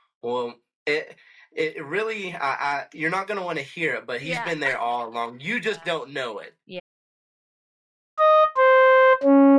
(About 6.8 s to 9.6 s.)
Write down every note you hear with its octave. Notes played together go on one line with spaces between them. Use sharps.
D#5
C5
C#4